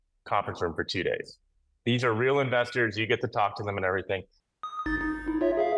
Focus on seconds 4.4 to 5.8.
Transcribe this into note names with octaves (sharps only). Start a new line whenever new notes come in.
D#6
G1 D#4 A6
D#4
E4
F4 C#5 E5
G#4 E5 F5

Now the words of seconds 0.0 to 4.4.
conference room for two days. These are real investors. You get to talk to them and everything."